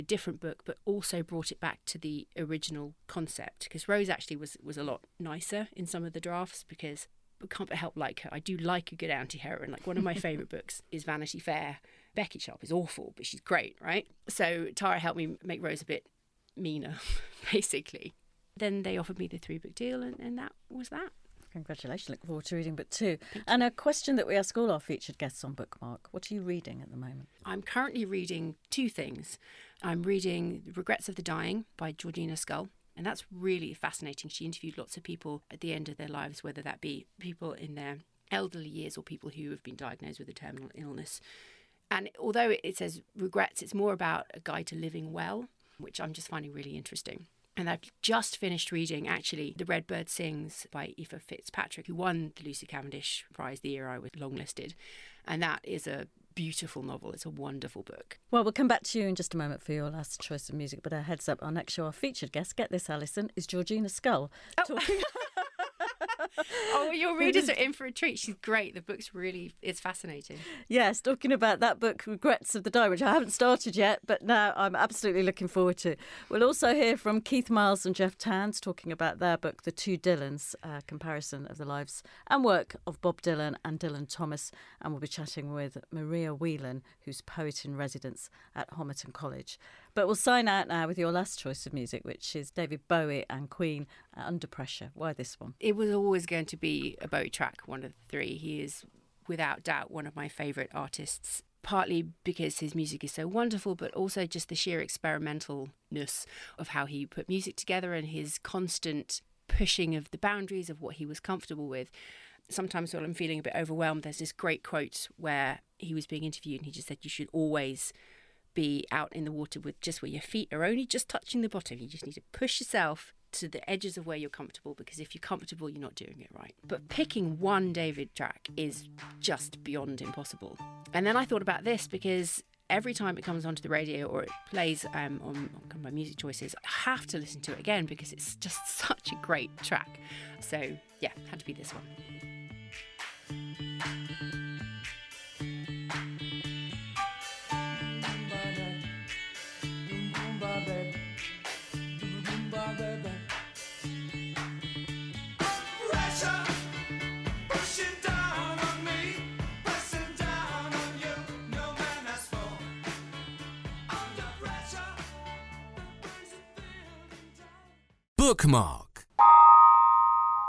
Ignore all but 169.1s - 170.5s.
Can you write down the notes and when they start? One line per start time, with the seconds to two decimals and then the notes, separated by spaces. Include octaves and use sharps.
169.19 G#5 A#5 C6 D#6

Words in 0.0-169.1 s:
different book, but also brought it back to the original concept. Because Rose actually was was a lot nicer in some of the drafts because I can't but help like her. I do like a good anti-heroine. Like one of my favourite books is Vanity Fair. Becky Sharp is awful, but she's great, right? So Tara helped me make Rose a bit meaner, basically. Then they offered me the three book deal, and, and that was that. Congratulations. Look forward to reading book two. And a question that we ask all our featured guests on Bookmark What are you reading at the moment? I'm currently reading two things. I'm reading Regrets of the Dying by Georgina Scull. And that's really fascinating. She interviewed lots of people at the end of their lives, whether that be people in their elderly years or people who have been diagnosed with a terminal illness. And although it says regrets, it's more about a guide to living well, which I'm just finding really interesting. And I've just finished reading, actually, The Red Bird Sings by Aoife Fitzpatrick, who won the Lucy Cavendish Prize the year I was longlisted. And that is a beautiful novel. It's a wonderful book. Well, we'll come back to you in just a moment for your last choice of music. But a heads up, our next show, our featured guest, get this, Alison, is Georgina Scull. Oh. Talking- oh, your readers are in for a treat. She's great. The book's really, it's fascinating. yes, talking about that book, Regrets of the Die, which I haven't started yet, but now I'm absolutely looking forward to. We'll also hear from Keith Miles and Jeff Towns talking about their book, The Two Dylans, a comparison of the lives and work of Bob Dylan and Dylan Thomas. And we'll be chatting with Maria Whelan, who's poet in residence at Homerton College. But we'll sign out now with your last choice of music, which is David Bowie and Queen, Under Pressure. Why this one? It was always going to be a Bowie track, one of the three. He is, without doubt, one of my favourite artists. Partly because his music is so wonderful, but also just the sheer experimentalness of how he put music together and his constant pushing of the boundaries of what he was comfortable with. Sometimes when I'm feeling a bit overwhelmed, there's this great quote where he was being interviewed and he just said, You should always be out in the water with just where your feet are only just touching the bottom. You just need to push yourself to the edges of where you're comfortable because if you're comfortable, you're not doing it right. But picking one David track is just beyond impossible. And then I thought about this because every time it comes onto the radio or it plays um, on, on my music choices, I have to listen to it again because it's just such a great track. So, yeah, had to be this one. Bookmark